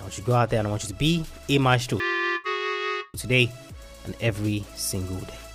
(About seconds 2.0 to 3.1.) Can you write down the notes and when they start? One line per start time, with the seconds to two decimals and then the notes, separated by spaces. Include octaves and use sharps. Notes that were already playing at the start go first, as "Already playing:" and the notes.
Already playing: F4 G4
2.45 F#4 G#4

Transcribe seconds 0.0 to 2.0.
I want you to go out there and I want you to be a maestro